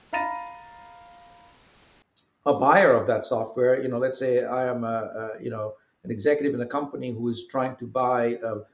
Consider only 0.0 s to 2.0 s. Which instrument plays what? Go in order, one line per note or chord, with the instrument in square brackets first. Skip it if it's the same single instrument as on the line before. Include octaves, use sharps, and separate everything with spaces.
[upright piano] F5 A#5 B5 A6 A#6 D#7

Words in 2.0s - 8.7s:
a buyer of that software, you know, let's say I am a, a you know an executive in a company who is trying to buy a,